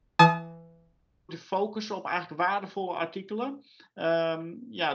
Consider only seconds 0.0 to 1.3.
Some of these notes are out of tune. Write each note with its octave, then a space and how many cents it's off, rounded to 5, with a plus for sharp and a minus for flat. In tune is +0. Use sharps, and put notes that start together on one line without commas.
E3 +15 A5 -40 D#6 +0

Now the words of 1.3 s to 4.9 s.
te focussen op eigenlijk waardevolle artikelen, ja,